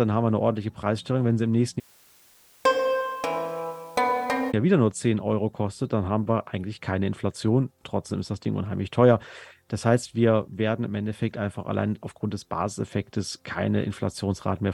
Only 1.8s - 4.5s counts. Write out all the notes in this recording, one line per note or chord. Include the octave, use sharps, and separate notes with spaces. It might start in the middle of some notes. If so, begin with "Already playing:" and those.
C5
E3
B3
C4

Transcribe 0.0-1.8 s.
dann haben wir eine ordentliche Preissteigerung. Wenn sie im nächsten